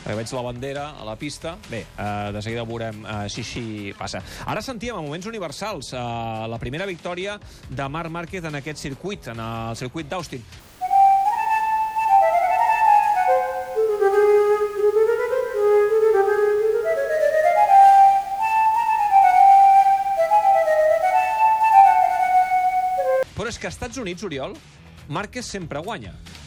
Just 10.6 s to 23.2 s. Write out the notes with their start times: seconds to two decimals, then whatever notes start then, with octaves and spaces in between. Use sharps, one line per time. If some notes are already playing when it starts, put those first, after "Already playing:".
10.81 F#5
10.89 G5
11.25 G#5
11.31 A#5
11.37 A5
11.49 A5
11.96 A5
12.09 G5
12.21 E5
12.32 F5
12.42 F#5
12.49 A5
12.59 A#5
12.68 A5
12.85 G#5
13.04 G#5
13.15 F#5
13.27 C5
13.75 A4
13.87 G#4
13.99 G4
14.10 G#4
14.77 G4
14.82 G#4
14.94 A4
15.06 A#4
15.17 B4
15.30 C5
15.54 G#4
15.89 A4
16.01 A4
16.12 G4
16.25 G#4
16.60 A4
16.73 A#4
16.84 E5
16.96 C#5
17.08 D#5
17.20 D5
17.32 D#5
17.44 F5
17.56 G#5
17.67 G5
18.40 A5
18.75 A#5
18.87 A5
18.98 G#5
19.10 G5
19.23 F#5
19.34 G5
20.17 E5
20.30 G#5
20.42 G5
20.54 E5
20.65 D#5
20.77 D#5
20.89 E5
21.02 F#5
21.13 A5
21.61 A5
21.72 G5
21.84 F#5
22.02 F5
22.08 F#5
22.20 F#5
22.32 F#5
22.97 C#5
23.04 C5